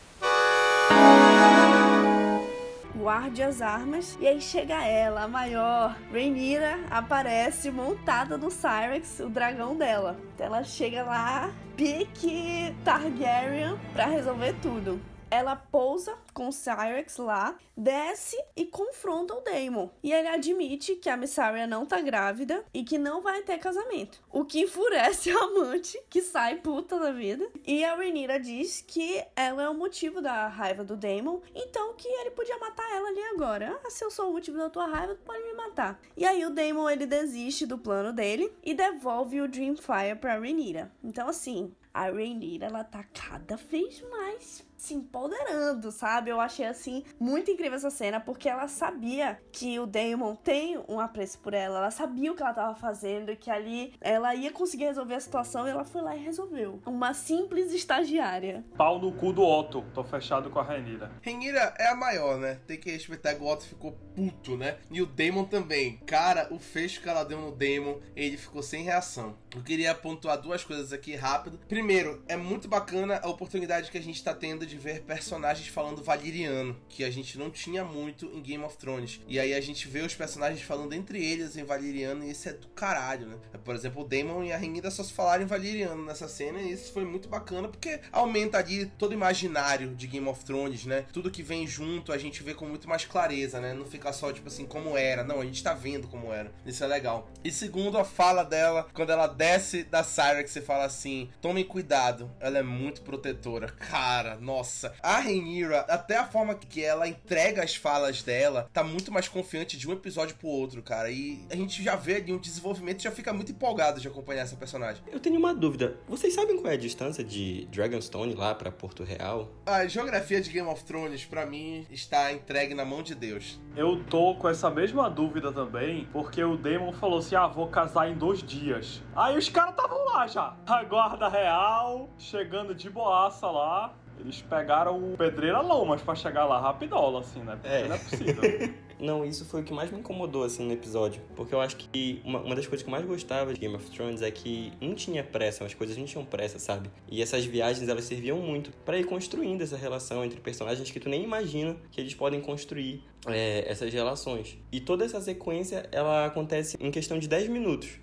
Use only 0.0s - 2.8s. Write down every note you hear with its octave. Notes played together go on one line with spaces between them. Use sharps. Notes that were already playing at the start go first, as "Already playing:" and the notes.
F#4 G#4 B4 D5
G#3 B3 C#4 D#4 E4